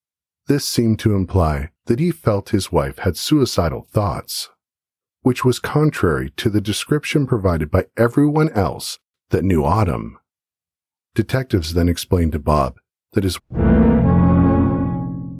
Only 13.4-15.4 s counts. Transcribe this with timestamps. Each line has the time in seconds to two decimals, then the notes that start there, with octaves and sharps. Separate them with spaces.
13.54 F1 C2 F2 E3 A3 A#3
14.04 F1 F2 A#2 C#4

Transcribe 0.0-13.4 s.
This seemed to imply that he felt his wife had suicidal thoughts which was contrary to the description provided by everyone else that knew Autumn. Detectives then explained to Bob that his